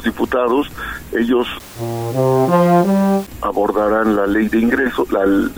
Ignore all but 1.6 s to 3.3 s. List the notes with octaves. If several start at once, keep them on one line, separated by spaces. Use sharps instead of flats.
A#2
C3
F3
G3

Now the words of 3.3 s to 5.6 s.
abordarán la ley de ingresos, el